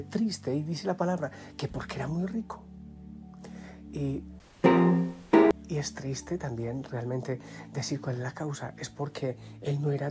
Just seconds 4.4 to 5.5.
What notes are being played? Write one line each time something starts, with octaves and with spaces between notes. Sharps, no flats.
F3 C4 G4 A#4
G#3 E4 G4 A#4